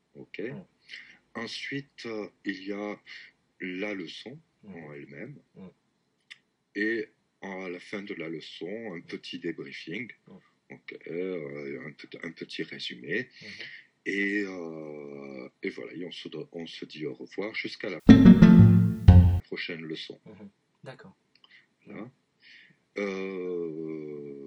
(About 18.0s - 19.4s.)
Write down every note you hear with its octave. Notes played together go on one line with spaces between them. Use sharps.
A2 A3 C4
F#3 A#3
F3 A3
A2
F2